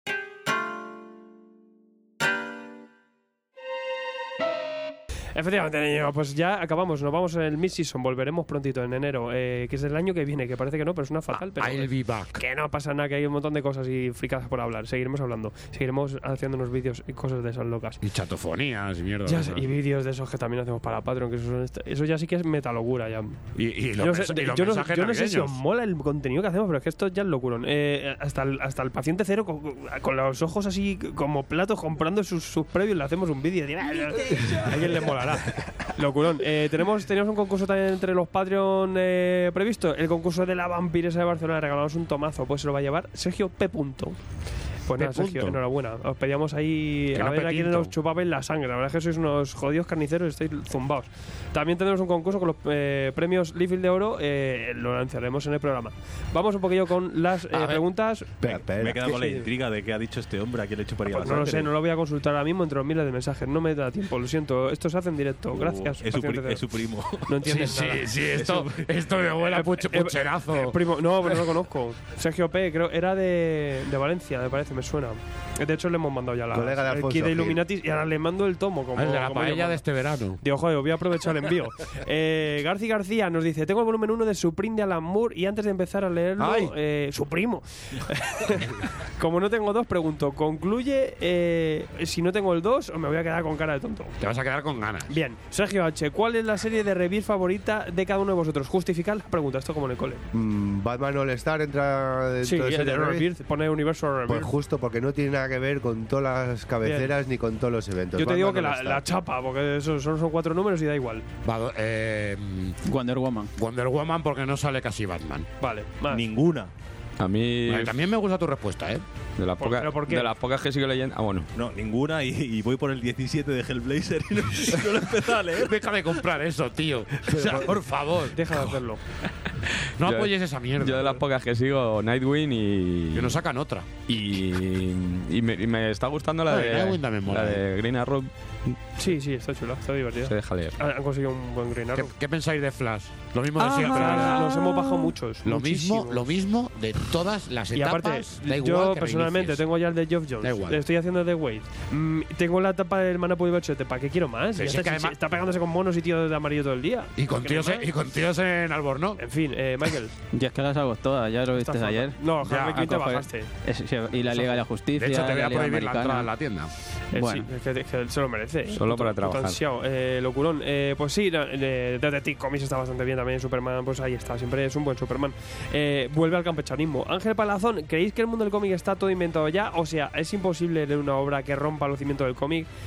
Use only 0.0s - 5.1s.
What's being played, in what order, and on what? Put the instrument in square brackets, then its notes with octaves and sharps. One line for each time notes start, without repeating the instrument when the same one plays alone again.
[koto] G4 G#4
G3 A3 D4 F4
A#3 D4 G4 B4
[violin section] C5 A#5
[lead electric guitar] C#4 D#5 [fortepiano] E5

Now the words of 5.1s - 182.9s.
Efectivamente, niño, pues ya acabamos. Nos vamos en el mid-season. Volveremos prontito en enero, eh, que es el año que viene, que parece que no, pero es una fatal. Pero I'll be back. Que no pasa nada, que hay un montón de cosas y fricadas por hablar. Seguiremos hablando. Seguiremos haciendo unos vídeos y cosas de esas locas. Y chatofonías y mierda. Ya sé, y vídeos de esos que también hacemos para Patreon, que eso, son est- eso ya sí que es metalogura ya. Y, y yo los, no sé, mens- y los yo no- mensajes yo no sé si os mola el contenido que hacemos, pero es que esto ya es locurón. Eh, hasta, el, hasta el paciente cero, con, con los ojos así como platos, comprando sus, sus previos, le hacemos un vídeo. A alguien le molará. Locurón. Eh, tenemos, tenemos un concurso también entre los Patreon eh, previsto. El concurso de la vampiresa de Barcelona. Regalamos un tomazo. Pues se lo va a llevar Sergio P. Punto. Pues nada, Sergio, enhorabuena. Os pedíamos ahí Que a no ver a quién nos chupabais la sangre. La verdad es que sois unos jodidos carniceros y estáis zumbaos. También tendremos un concurso con los eh, premios Leafield de Oro. eh, lo lanzaremos en el programa. Vamos un poquillo con las eh, preguntas. Me he quedado con la intriga de qué ha dicho este hombre, a quién le chuparía Pues la no lo sé, sangre. no lo voy a consultar ahora mismo entre los miles de mensajes. No me da tiempo, lo siento. Esto se hace en directo. Gracias. Uh, es su es primo. No entiendes Sí, sí, nada. sí, esto- esto me huele Eh, pucherazo. eh, primo, no, pero no lo conozco. Sergio P, creo, era de, de Valencia, me parece, me suena. De hecho, le hemos mandado ya la Colega de el Alfonso de Gil. Illuminatis y ahora le mando el tomo. Como, Ah, el de la como paella de este verano. Digo, joder, voy a aprovechar el envío. eh, Garci García nos dice: Tengo el volumen 1 de Supreme de Alan Moore y antes de empezar a leerlo, eh, su primo. Como no tengo dos, pregunto: ¿concluye eh, si no tengo el 2 o me voy a quedar con cara de tonto? Te vas a quedar con ganas. Bien, Sergio H., ¿cuál es la serie de reviews favorita de cada uno de vosotros? Justificad la pregunta, esto como en el cole. Mm, Batman All Star entra dentro Sí, de de review. Rebirth, pone Universo Pues Justo porque no tiene nada que ver con todas las cabeceras ni con todos los eventos. Yo te digo que la, chapa, porque eso son, son cuatro números y da igual. Va, eh, Wonder Woman. Wonder Woman porque no sale casi Batman. Vale, más. Ninguna. A mí. Vale, también me gusta tu respuesta, ¿eh? De las, ¿Por- pocas, pero por qué? de las pocas que sigo leyendo. Ah, bueno. No, ninguna. Y, y voy por el 17 de Hellblazer y no, no lo he empezado a leer. Deja de comprar eso, tío. O sea, por favor. Deja de hacerlo. No Yo- apoyes esa mierda. Yo de las pocas que sigo, Nightwing y. Que nos sacan otra. Y, y, me, y me está gustando la Ay, de, Nightwing también mola, la de Green Arrow. Sí, sí, está chula, está divertida. Se deja leer. Han han conseguido un buen Green ¿Qué, Arrow. qué pensáis de Flash? Lo mismo de Ah, siempre. Nos hemos bajado muchos. Lo mismo, lo mismo de todas las Y etapas. aparte, da igual yo que personalmente reinicies. tengo ya el de Geoff Jones. Da igual. Estoy haciendo The Wait. Mm, tengo la etapa del Manapu y Bachete. ¿Para qué quiero más? Si está, además- pegándose con monos y tíos de amarillo todo el día. Y con, ¿Qué quieres tíos, y con tíos en Albornoz. En fin, eh, Michael. Ya es que las hago todas, ya lo viste ayer. No, Ya, Harley Quinn te bajaste. Es- sí, y la Liga de la Justicia. De hecho, te voy a prohibir la entrada a la tienda. Eh, Bueno. Sí, es que se lo merece. Parece. Solo para trabajar. Eh, locurón. Eh, pues sí, eh, Detective Comics está bastante bien también. Superman, pues ahí está. Siempre es un buen Superman. Eh, vuelve al campechanismo. Ángel Palazón, ¿creéis que el mundo del cómic está todo inventado ya? O sea, es imposible leer una obra que rompa los cimientos del cómic,